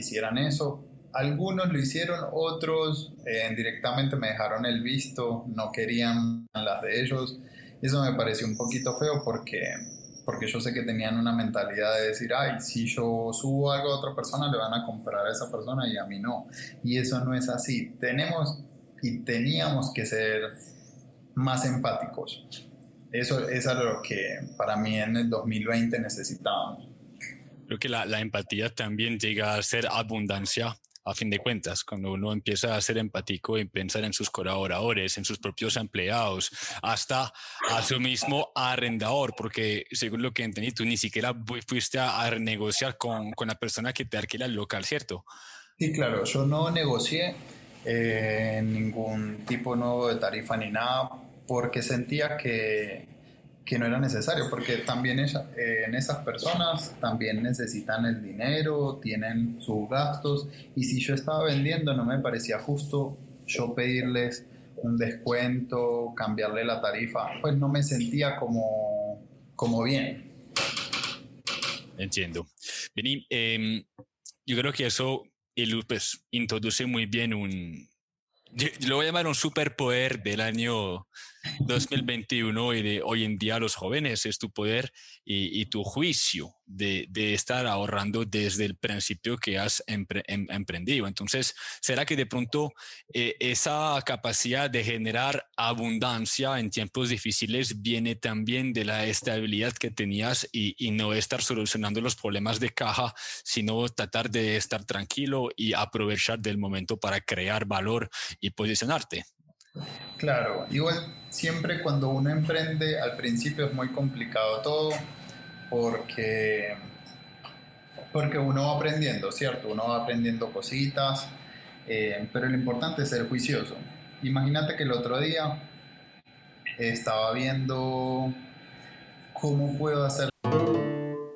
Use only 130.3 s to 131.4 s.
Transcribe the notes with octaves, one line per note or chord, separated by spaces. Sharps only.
B2
D#3
E3
D#3
D3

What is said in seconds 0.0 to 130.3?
hicieran eso, algunos lo hicieron, otros eh, directamente me dejaron el visto, no querían las de ellos. Eso me pareció un poquito feo porque, porque yo sé que tenían una mentalidad de decir, ay, si yo subo algo a otra persona, le van a comprar a esa persona y a mí no. Y eso no es así. Tenemos y teníamos que ser más empáticos. Eso, es lo que para mí en el 2020 necesitábamos. Creo que la, la, empatía también llega a ser abundancia a fin de cuentas, cuando uno empieza a ser empático y pensar en sus colaboradores, en sus propios empleados, hasta a su mismo arrendador, porque según lo que entendí, tú ni siquiera fuiste a, negociar con, con, la persona que te alquila el local, ¿cierto? Sí, claro, yo no negocié eh, ningún tipo nuevo de tarifa ni nada porque sentía que, que no era necesario, porque también eh, en esas personas también necesitan el dinero, tienen sus gastos, y si yo estaba vendiendo no me parecía justo yo pedirles un descuento, cambiarle la tarifa, pues no me sentía como, como bien. Entiendo. Vení, em, yo creo que eso pues, introduce muy bien un, lo voy a llamar un superpoder del año 2021 y de hoy en día los jóvenes, es tu poder y, tu juicio de, estar ahorrando desde el principio que has em, emprendido. Entonces, ¿será que de pronto eh, esa capacidad de generar abundancia en tiempos difíciles viene también de la estabilidad que tenías y, y no estar solucionando los problemas de caja, sino tratar de estar tranquilo y aprovechar del momento para crear valor y posicionarte? Claro, igual siempre cuando uno emprende al principio es muy complicado todo porque, porque uno va aprendiendo, ¿cierto? Uno va aprendiendo cositas, eh, pero lo importante es ser juicioso. Imagínate que el otro día estaba viendo cómo puedo hacer